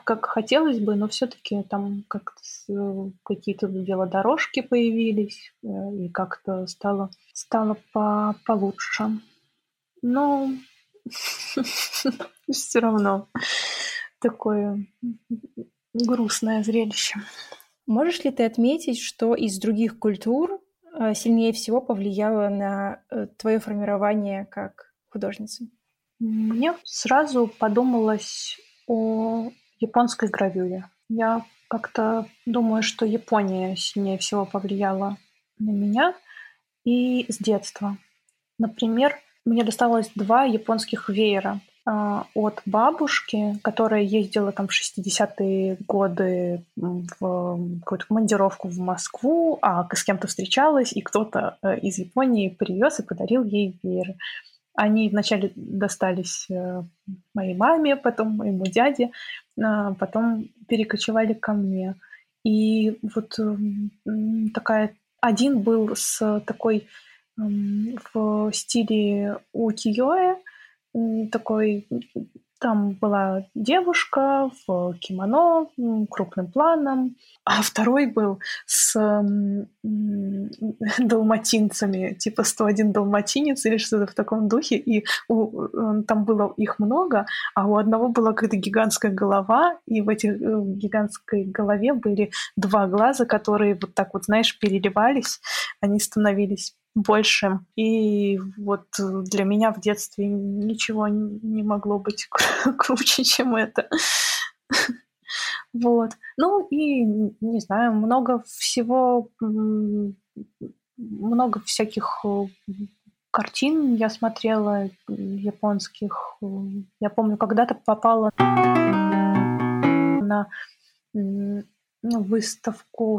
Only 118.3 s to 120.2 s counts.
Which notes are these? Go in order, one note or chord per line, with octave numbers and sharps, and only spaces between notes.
B2 G4
F#4
B2
E4
G3
D#4
G3
B2
B2
E3 C#4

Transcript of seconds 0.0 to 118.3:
как хотелось бы, но все-таки там как-то какие-то велодорожки появились, э, и как-то стало, стало по, получше. Но все равно такое грустное зрелище. Можешь ли ты отметить, что из других культур э, сильнее всего повлияло на твое формирование как художницы? Мне сразу подумалось о японской гравюре. Я как-то думаю, что Япония сильнее всего повлияла на меня и с детства. Например, мне досталось два японских веера э, от бабушки, которая ездила там в 60-е годы в какую-то командировку в Москву, а с кем-то встречалась, и кто-то э, из Японии привез и подарил ей вееры. Они вначале достались э, моей маме, потом моему дяде, а потом перекочевали ко мне. И вот такая... Один был с такой в стиле укиёэ, такой там была девушка в кимоно, крупным планом, а второй был с далматинцами, типа 101 далматинец или что-то в таком духе, и у, там было их много, а у одного была какая-то гигантская голова, и в этой э, гигантской голове были два глаза, которые вот так вот, знаешь, переливались, они становились больше. И вот для меня в детстве ничего не могло быть круче, чем это. Вот. Ну и, не знаю, много всего, много всяких э, картин я смотрела японских. Я помню, когда-то попала